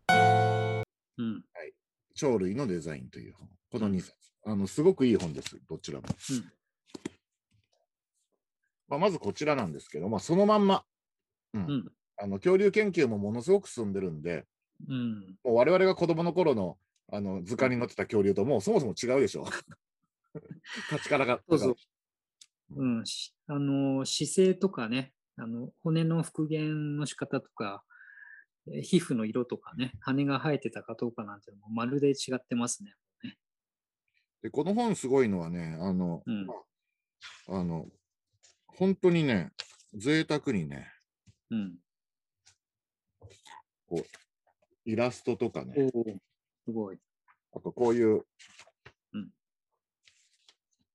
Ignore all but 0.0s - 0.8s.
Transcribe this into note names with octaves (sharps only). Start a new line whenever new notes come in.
A2 F3 F#5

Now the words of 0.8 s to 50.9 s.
うん。鳥類のデザインという本。この2冊。あの、すごくいい本です、どちらも。うんまあ、まずこちらなんですけど、まあ、そのまんま、うんうん。あの恐竜研究もものすごく進んでるんで、うん。もう我々が子供の頃のあの図鑑に載ってた恐竜ともうそもそも違うでしょ。立ちからが。そうそう。うん、しあの姿勢とかね、あの骨の復元の仕方とか、えー皮膚の色とかね、羽が生えてたかどうかなんていうのもまるで違ってますね。で、この本すごいのはね、あの、うんまあ、あの、本当にね、贅沢にね、うん。イラストとかね、すごい。あとこういう、うん